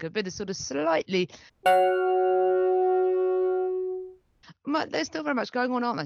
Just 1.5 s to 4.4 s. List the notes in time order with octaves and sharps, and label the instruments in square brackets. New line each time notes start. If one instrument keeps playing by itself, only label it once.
[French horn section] F#4 [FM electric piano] C#5 F#5 F6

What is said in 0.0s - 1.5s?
A bit of sort of slightly,